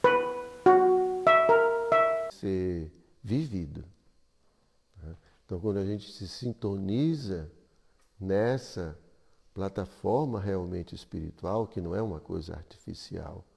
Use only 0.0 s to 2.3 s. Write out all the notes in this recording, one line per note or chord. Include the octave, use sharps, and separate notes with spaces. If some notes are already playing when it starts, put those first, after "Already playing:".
B4
F#4
E5
A#4
E5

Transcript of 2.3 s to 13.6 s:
ser vivido. Né? Então quando a gente se sintoniza nessa plataforma realmente espiritual, que não é uma coisa artificial,